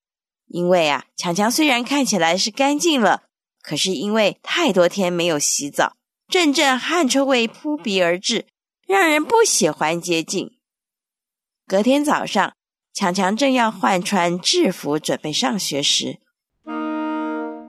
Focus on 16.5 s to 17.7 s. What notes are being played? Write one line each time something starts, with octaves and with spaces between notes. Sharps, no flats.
A#3 D#4